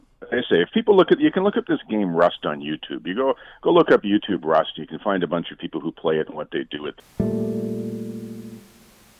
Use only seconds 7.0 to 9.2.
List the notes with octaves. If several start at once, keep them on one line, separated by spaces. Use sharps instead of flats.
A#2 G3 A3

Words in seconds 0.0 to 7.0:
I say, if people look at, you can look up this game Rust on YouTube. You go go look up YouTube Rust. You can find a bunch of people who play it and what they do with